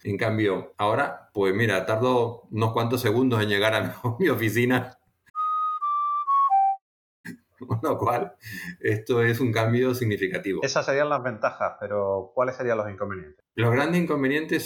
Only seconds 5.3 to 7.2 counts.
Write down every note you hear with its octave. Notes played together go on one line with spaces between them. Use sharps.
D#6
D6
C#6
G5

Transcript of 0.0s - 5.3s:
En cambio, ahora, pues mira, tardo unos cuantos segundos en llegar a mi, oficina,